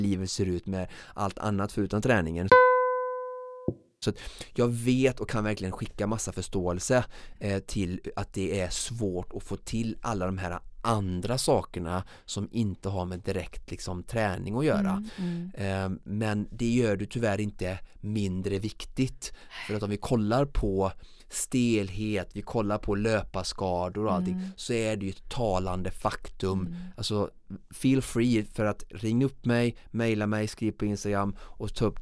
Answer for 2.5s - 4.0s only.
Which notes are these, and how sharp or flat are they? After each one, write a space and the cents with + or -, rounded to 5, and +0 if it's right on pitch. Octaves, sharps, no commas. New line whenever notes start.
B4 +35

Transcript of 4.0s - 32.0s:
Så jag vet och kan verkligen skicka massa förståelse eh, till att det är svårt att få till alla de här andra sakerna som inte har med direkt liksom, träning att göra. Eh, Men det gör du tyvärr inte mindre viktigt. För att om vi kollar på stelhet, vi kollar på löparskador och allting så är det ju ett talande faktum. Alltså feel free för att ringa upp mig, mejla mig, skriv på Instagram och ta upp